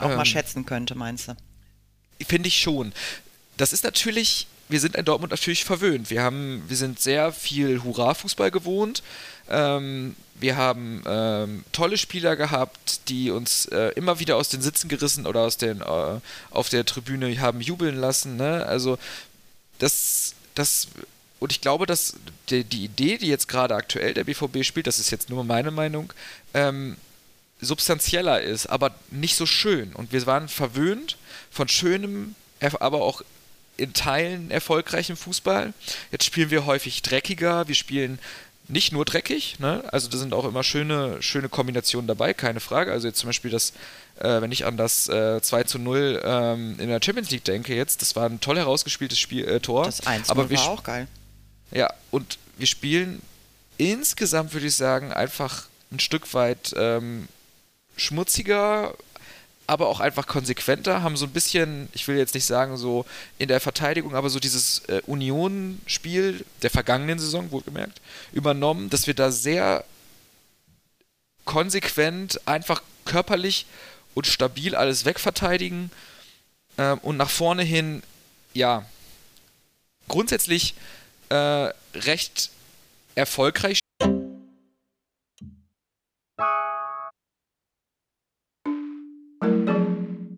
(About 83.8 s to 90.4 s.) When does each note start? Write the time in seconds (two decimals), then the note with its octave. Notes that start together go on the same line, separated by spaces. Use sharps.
84.01 G3 C4 E4 C5
86.39 E5 G#5 C#6 D#6 F#6
88.66 D4
89.42 F#3 G3 A3 E4 A#4
89.67 F3 F#3 C4 G#4 D5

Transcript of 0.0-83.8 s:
auch mal ähm, schätzen könnte, meinst du? Finde ich schon das ist natürlich, wir sind in Dortmund natürlich verwöhnt. Wir haben, wir sind sehr viel Hurra-Fußball gewohnt. Ähm, wir haben ähm, tolle Spieler gehabt, die uns äh, immer wieder aus den Sitzen gerissen oder aus den äh, auf der Tribüne haben jubeln lassen. Ne? Also das, das und ich glaube, dass die, die Idee, die jetzt gerade aktuell der BVB spielt, das ist jetzt nur meine Meinung, ähm, substanzieller ist, aber nicht so schön. Und wir waren verwöhnt von schönem, aber auch in Teilen erfolgreichem Fußball. Jetzt spielen wir häufig dreckiger, wir spielen nicht nur dreckig, ne? also da sind auch immer schöne, schöne Kombinationen dabei, keine Frage. Also jetzt zum Beispiel das, äh, wenn ich an das äh, 2 zu 0 ähm, in der Champions League denke jetzt, das war ein toll herausgespieltes Spiel, äh, Tor. Das 1 aber war auch geil. Ja, und wir spielen insgesamt, würde ich sagen, einfach ein Stück weit ähm, schmutziger, aber auch einfach konsequenter, haben so ein bisschen, ich will jetzt nicht sagen so in der Verteidigung, aber so dieses äh, Union-Spiel der vergangenen Saison, wohlgemerkt, übernommen, dass wir da sehr konsequent, einfach körperlich und stabil alles wegverteidigen äh, und nach vorne hin, ja, grundsätzlich äh, recht erfolgreich